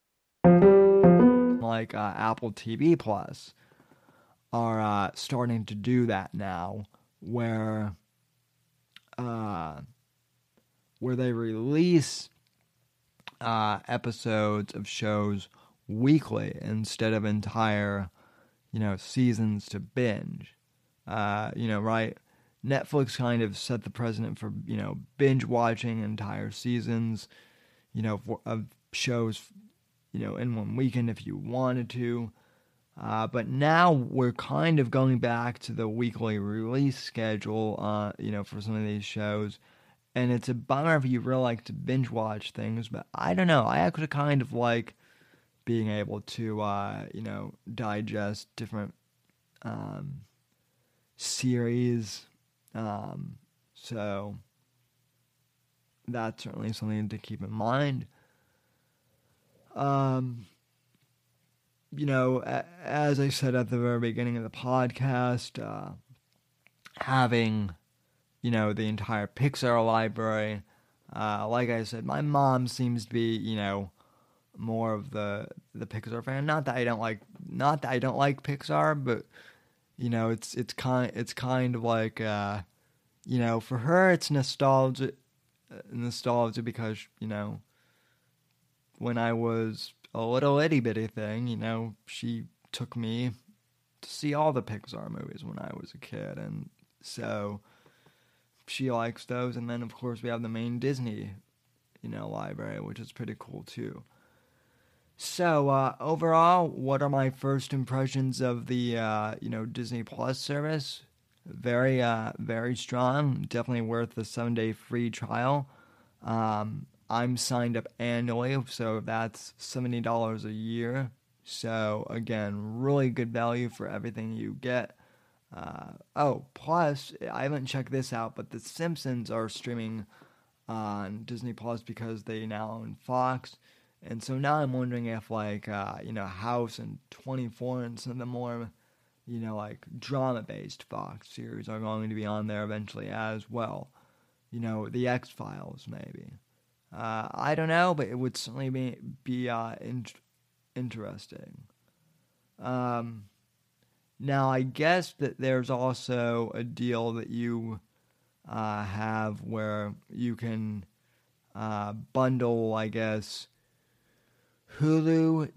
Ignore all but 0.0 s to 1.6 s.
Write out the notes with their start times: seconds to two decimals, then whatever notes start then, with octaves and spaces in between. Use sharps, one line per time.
0.44 F3
0.62 G3
1.03 F3
1.19 B3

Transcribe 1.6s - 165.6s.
like uh, Apple TV Plus are uh, starting to do that now, where uh, where they release uh, episodes of shows weekly instead of entire, you know, seasons to binge. Uh, you know, right? Netflix kind of set the precedent for you know binge watching entire seasons, you know, for, of shows, you know, in one weekend if you wanted to. Uh, but now we're kind of going back to the weekly release schedule, uh, you know, for some of these shows. And it's a bummer if you really like to binge watch things, but I don't know. I actually kind of like being able to, uh, you know, digest different um, series. Um, so that's certainly something to keep in mind. Um, you know, as I said at the very beginning of the podcast, uh, having, you know, the entire Pixar library, uh, like I said, my mom seems to be, you know, more of the the Pixar fan. Not that I don't like, not that I don't like Pixar, but you know, it's it's kind it's kind of like, uh, you know, for her it's nostalgia, nostalgia because you know, when I was a little itty bitty thing, you know, she took me to see all the Pixar movies when I was a kid, and so she likes those. And then, of course, we have the main Disney, you know, library, which is pretty cool too. So uh, overall, what are my first impressions of the uh, you know Disney Plus service? Very uh, very strong. Definitely worth the seven day free trial. Um, I'm signed up annually, so that's seventy dollars a year. So again, really good value for everything you get. Uh, oh, plus I haven't checked this out, but The Simpsons are streaming on Disney Plus because they now own Fox, and so now I'm wondering if like uh, you know House and 24 and some of the more you know like drama based Fox series are going to be on there eventually as well. You know the X Files maybe. Uh, I don't know, but it would certainly be be uh, in- interesting. Um, now, I guess that there's also a deal that you uh, have where you can uh, bundle, I guess, Hulu,